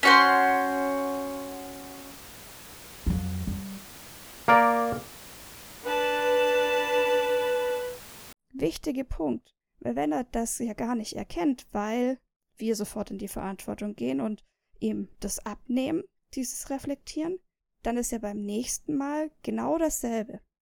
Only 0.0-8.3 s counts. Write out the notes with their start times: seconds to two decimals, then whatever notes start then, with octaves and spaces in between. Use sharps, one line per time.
0.03 C#4 F#4 C5
3.07 F2 F#3
3.47 G3
4.48 A#3 A#4 D5
5.85 D4 B4 A5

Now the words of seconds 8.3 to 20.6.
wichtige Punkt. Weil wenn er das ja gar nicht erkennt, weil wir sofort in die Verantwortung gehen und ihm das abnehmen, dieses Reflektieren, dann ist ja beim nächsten Mal genau dasselbe.